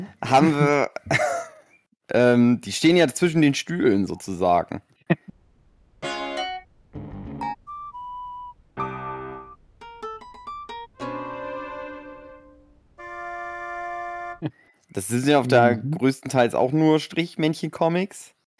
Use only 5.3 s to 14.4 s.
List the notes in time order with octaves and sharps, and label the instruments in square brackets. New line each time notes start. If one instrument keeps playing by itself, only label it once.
[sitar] G#3 C#4 F4
[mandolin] F#4
[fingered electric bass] D1 G#2 D3
G1 G2
D2 C#3
[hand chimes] G#5 A#5
[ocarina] D6
B5
[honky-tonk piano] C2 A5 D6 D#6
[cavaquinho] A#4
A4
B5
B5
D6
A#4
[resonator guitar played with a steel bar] B2 C#4 B4 [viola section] D4 C5
[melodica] F4 D5 F5 D6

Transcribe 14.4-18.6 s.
Das sind ja auf der Mhm. größtenteils auch nur Strichmännchen-Comics.